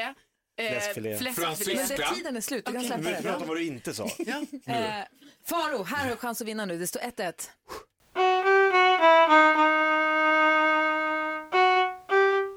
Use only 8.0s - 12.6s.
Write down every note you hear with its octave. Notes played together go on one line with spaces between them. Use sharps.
F#4
G4
F#4
E4
D#4
D#4
F#4
G4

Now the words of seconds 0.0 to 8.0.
eh, Fläskfilé. fläskfilé. Men det, tiden är slut, du kan släppa Vi det. pratar om vad du inte sa. Eh, Faro, här har du chans att vinna nu. Det står 1-1.